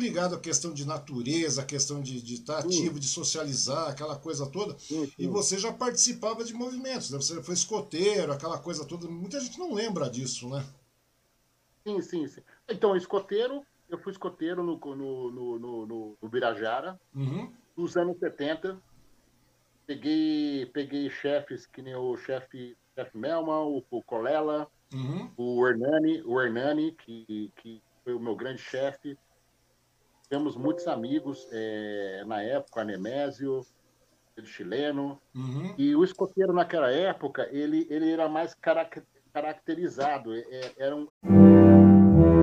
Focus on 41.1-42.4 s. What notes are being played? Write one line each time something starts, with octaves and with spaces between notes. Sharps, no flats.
G2 E3 G3 A#3
E2 E3